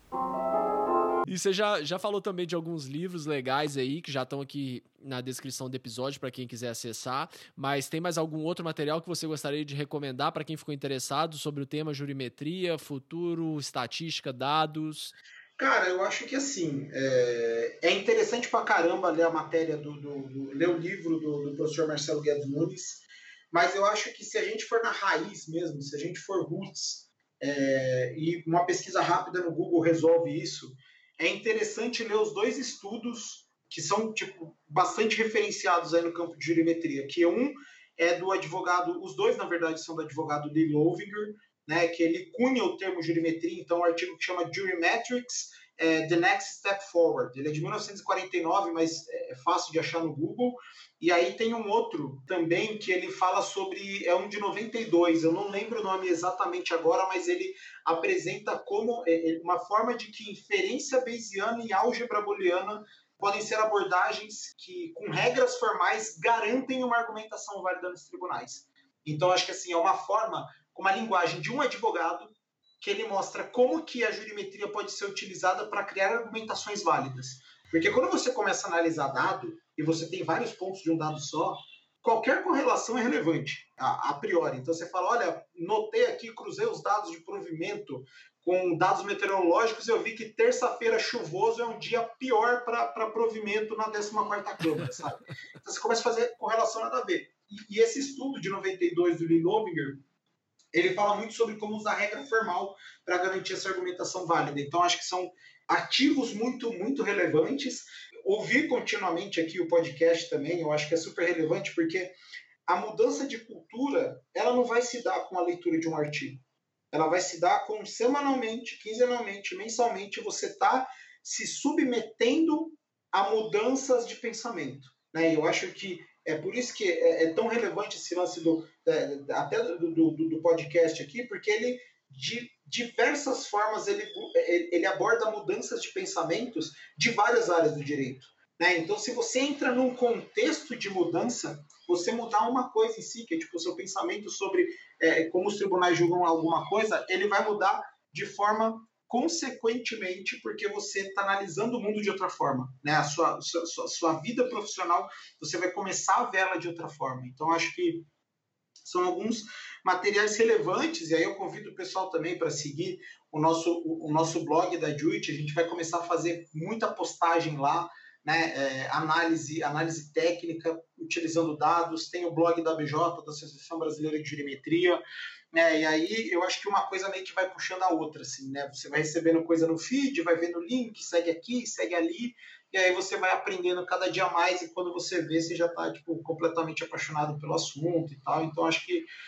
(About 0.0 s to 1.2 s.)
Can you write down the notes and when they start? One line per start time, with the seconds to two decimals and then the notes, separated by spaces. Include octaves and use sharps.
0.12 F#3 C4
0.33 E5
0.52 D#4 G#4 D5
0.67 G#4
0.86 C4 F4 A4 E6
1.10 A#4 C6